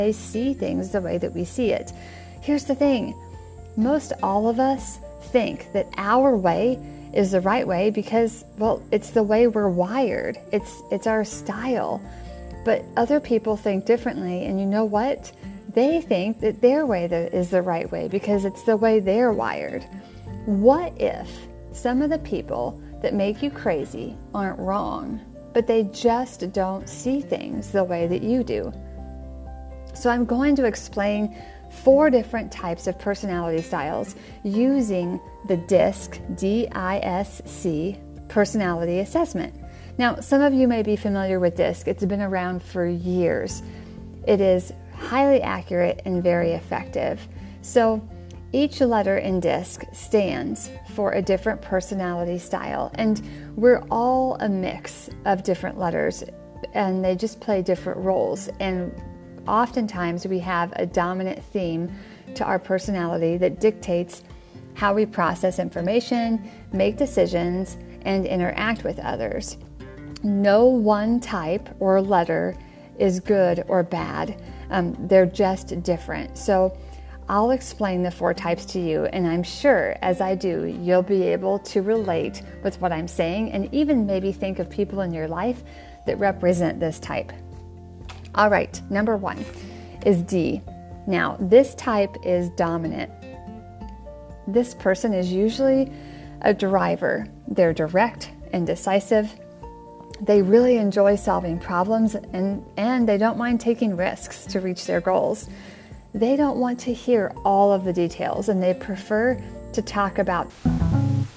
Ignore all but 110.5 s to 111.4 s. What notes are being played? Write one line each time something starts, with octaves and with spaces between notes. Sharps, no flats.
A1 B2 E3 B3
C#2 G2 E3
G#2 C3 C#4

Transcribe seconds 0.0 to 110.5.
they see things the way that we see it. Here's the thing most all of us think that our way is the right way because well it's the way we're wired it's it's our style but other people think differently and you know what they think that their way is the right way because it's the way they're wired. What if some of the people that make you crazy aren't wrong, but they just don't see things the way that you do? So, I'm going to explain four different types of personality styles using the DISC, D I S C, personality assessment. Now, some of you may be familiar with DISC, it's been around for years. It is highly accurate and very effective. So each letter in DISC stands for a different personality style, and we're all a mix of different letters, and they just play different roles. And oftentimes we have a dominant theme to our personality that dictates how we process information, make decisions, and interact with others. No one type or letter is good or bad. Um, they're just different. So I'll explain the four types to you, and I'm sure as I do, you'll be able to relate with what I'm saying and even maybe think of people in your life that represent this type. All right, number one is D. Now, this type is dominant. This person is usually a driver. They're direct and decisive. They really enjoy solving problems and, and they don't mind taking risks to reach their goals. They don't want to hear all of the details and they prefer to talk about